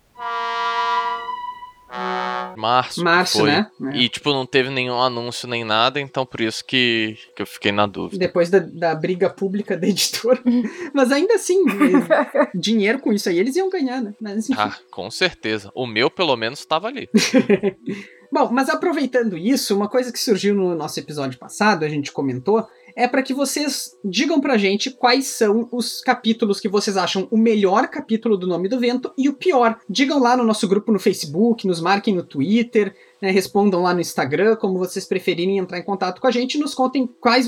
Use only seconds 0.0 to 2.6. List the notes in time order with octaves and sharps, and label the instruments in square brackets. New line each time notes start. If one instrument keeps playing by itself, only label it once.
[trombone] A#3 [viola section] B5
[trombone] B2 [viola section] F#3 F#5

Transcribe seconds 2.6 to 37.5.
março. Março, foi. né? É. E, tipo, não teve nenhum anúncio nem nada, então por isso que, que eu fiquei na dúvida. Depois da, da briga pública da editora. Mas ainda assim, dinheiro com isso aí eles iam ganhar, né? Mas, enfim. Ah, com certeza. O meu, pelo menos, estava ali. Bom, mas aproveitando isso, uma coisa que surgiu no nosso episódio passado, a gente comentou, é para que vocês digam pra gente quais são os capítulos que vocês acham o melhor capítulo do Nome do Vento e o pior. Digam lá no nosso grupo no Facebook, nos marquem no Twitter, né, respondam lá no Instagram, como vocês preferirem entrar em contato com a gente, nos contem quais